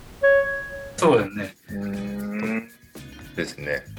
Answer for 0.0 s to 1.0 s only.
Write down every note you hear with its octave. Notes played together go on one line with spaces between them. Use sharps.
C#5